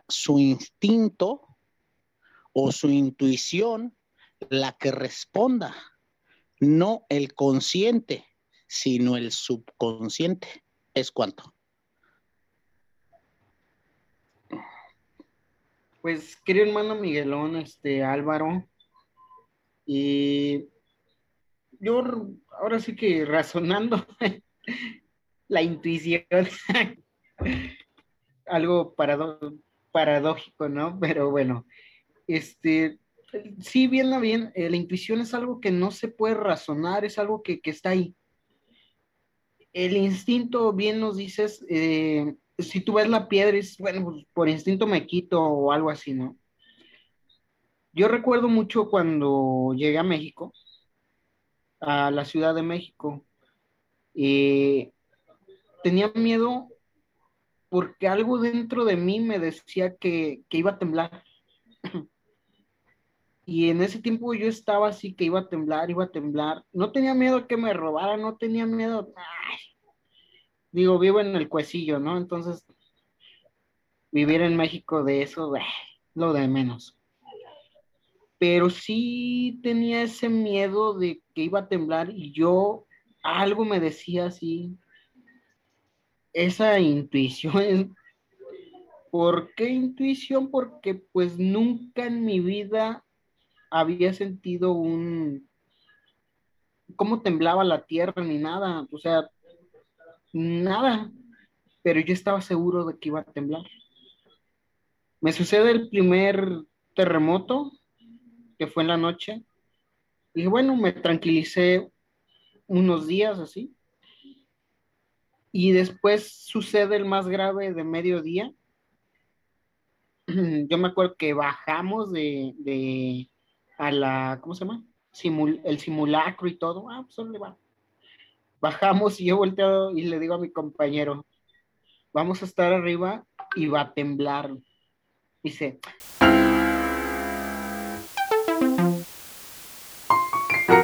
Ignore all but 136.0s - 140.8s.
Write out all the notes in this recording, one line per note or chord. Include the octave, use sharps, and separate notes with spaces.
C#2 C4 E4 F6 F7
G5
A4
E4
C4
F3
C6
C#6
C7 D7
F2 F#4 A#4 A#5 C#7